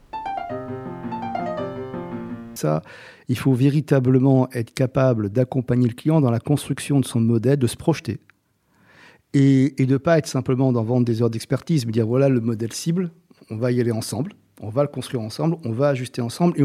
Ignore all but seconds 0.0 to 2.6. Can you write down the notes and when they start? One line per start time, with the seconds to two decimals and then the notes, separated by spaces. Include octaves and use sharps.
0.13 A5
0.26 G5
0.37 F5
0.49 C3 D#5
0.68 C3
0.86 F3
1.03 A#2
1.11 A5
1.22 A#2 G5
1.35 F3 F5
1.46 D#5
1.57 C3 D5
1.76 C3
1.94 F3
2.12 A#2
2.30 A#2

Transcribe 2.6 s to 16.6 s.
ça. Il faut véritablement être capable d'accompagner le client dans la construction de son modèle, de se projeter. Et, et de ne pas être simplement dans vendre des heures d'expertise, mais dire voilà le modèle cible, on va y aller ensemble on va le construire ensemble, on va ajuster ensemble et